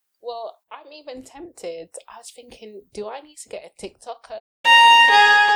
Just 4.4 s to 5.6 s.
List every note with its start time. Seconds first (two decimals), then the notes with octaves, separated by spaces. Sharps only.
4.65 A#5
5.10 G#4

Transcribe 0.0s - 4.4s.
Well, I'm even tempted. I was thinking, do I need to get a TikTok